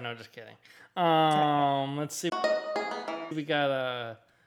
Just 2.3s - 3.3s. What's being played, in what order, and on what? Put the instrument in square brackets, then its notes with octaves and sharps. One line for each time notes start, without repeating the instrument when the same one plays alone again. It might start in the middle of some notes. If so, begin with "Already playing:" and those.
[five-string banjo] F#4
D#5
G#4
B3
E3